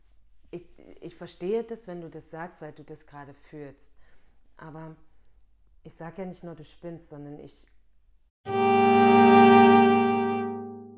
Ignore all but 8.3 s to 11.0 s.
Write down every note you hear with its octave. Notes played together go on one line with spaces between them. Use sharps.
G#2 A#3 G4